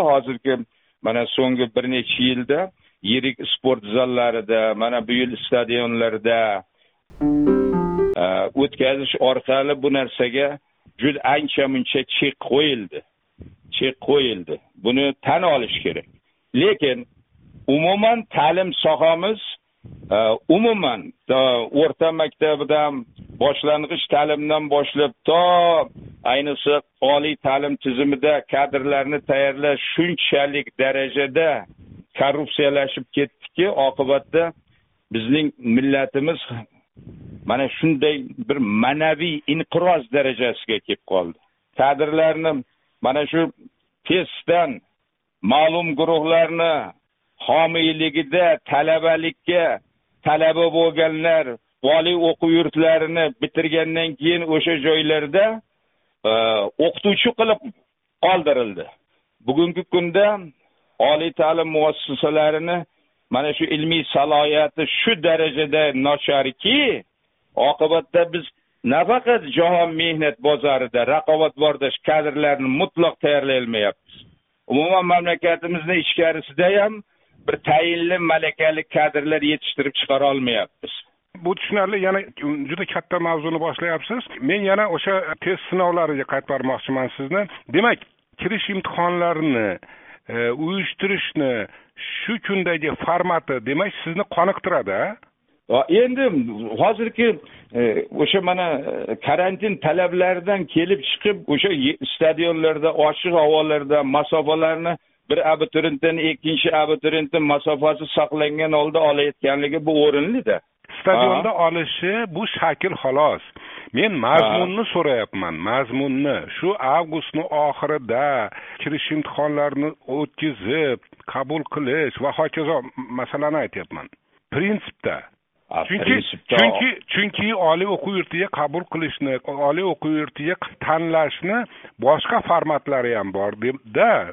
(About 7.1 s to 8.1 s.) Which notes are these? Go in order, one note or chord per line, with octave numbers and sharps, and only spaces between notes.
D3
G3 C4
F3
G4